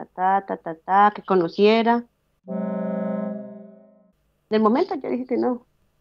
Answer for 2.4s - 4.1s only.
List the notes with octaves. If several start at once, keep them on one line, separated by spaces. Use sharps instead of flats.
C3 F#3 G#3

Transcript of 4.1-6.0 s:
De momento yo dije que no.